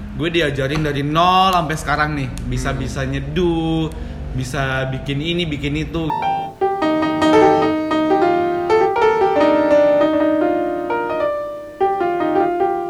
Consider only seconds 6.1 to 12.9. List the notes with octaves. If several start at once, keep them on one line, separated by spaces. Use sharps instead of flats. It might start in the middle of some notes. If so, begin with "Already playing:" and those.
Already playing: A5 A#5
G5
G4
D#4
D#4
D#4
A4
G4
D#4
D#4
G4
F4
A4
G4
A#4
A4
G4
D4
D#4
D4
D#4
D4
D#4
F4
A#4
D#5
D5
G4
F4
D#4
G4
F4
G4